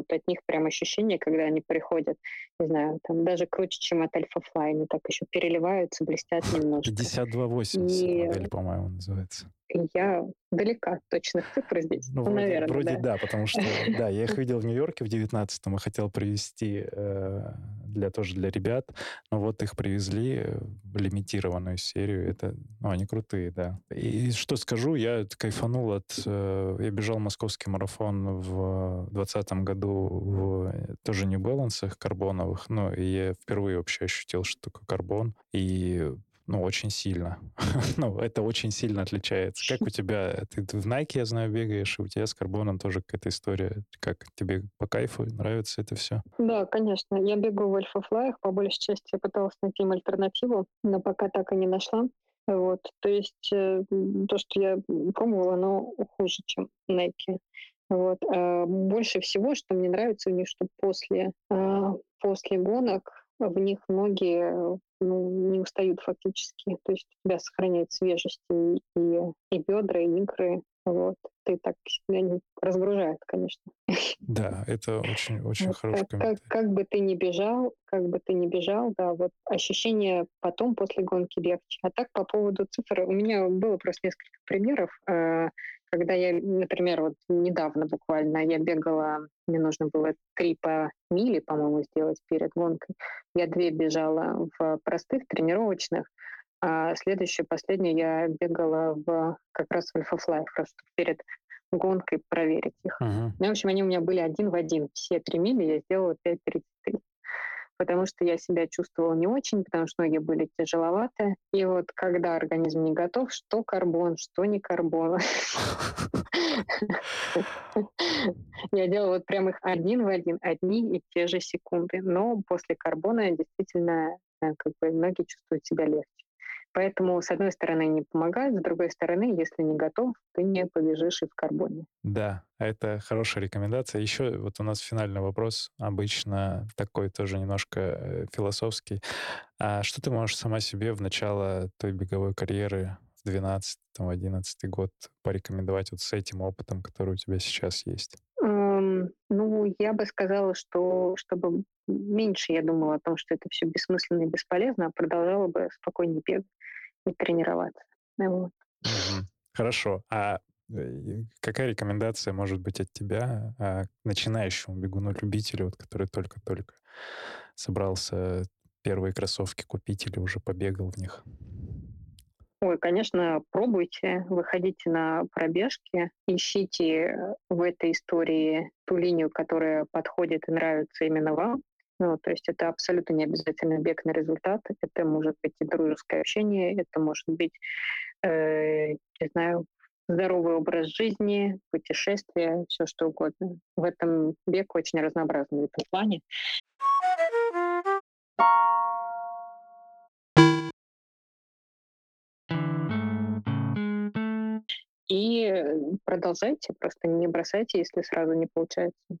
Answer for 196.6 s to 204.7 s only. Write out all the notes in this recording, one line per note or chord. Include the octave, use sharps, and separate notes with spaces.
C#6
F#5
E5
A#4
F4
G4
F5 A#5 C#6
D#3 E4
D3 E3
G#2 A3
A2 C#3
G#3
A3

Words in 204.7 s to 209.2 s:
И продолжайте, просто не бросайте, если сразу не получается.